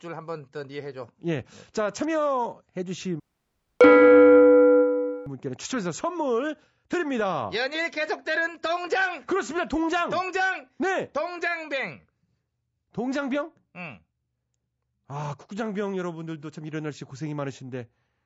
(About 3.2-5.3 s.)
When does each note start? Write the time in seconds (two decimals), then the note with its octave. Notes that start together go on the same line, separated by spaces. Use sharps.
3.81 D4 B4